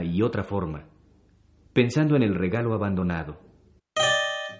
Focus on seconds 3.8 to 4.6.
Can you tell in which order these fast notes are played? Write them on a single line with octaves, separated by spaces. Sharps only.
D#5 G5 D5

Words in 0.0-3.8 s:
y otra forma, pensando en el regalo abandonado,